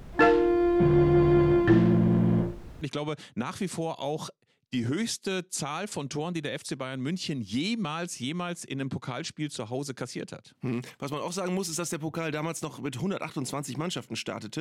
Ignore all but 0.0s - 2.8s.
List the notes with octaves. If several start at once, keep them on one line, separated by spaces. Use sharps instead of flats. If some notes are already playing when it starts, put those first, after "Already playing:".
D#4 F4 A#4 F5
E1 D3 F#3
A#2 F3 A3 E4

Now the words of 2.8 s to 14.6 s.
Ich glaube, nach wie vor auch die höchste Zahl von Toren, die der FC Bayern München jemals, jemals in einem Pokalspiel zu Hause kassiert hat. Hm. Was man auch sagen muss, ist, dass der Pokal damals noch mit 128 Mannschaften startete